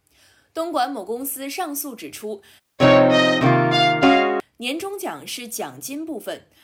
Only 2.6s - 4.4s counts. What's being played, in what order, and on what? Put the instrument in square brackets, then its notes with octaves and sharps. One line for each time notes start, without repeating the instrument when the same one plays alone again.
[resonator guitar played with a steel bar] C3 F3 C4 D#4 [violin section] C#5
[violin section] D#5
[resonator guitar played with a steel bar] C3 D#3 A#3 F4
[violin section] F5
[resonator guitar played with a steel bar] G#3 C#4 F#4 [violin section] F5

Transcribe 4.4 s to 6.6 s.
年终奖是奖金部分，